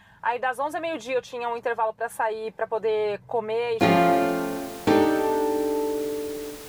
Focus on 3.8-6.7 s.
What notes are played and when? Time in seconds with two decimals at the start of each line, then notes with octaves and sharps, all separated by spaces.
3.81 F3 A3 C#4 F4 G4
4.87 D4 D#4 G4 A4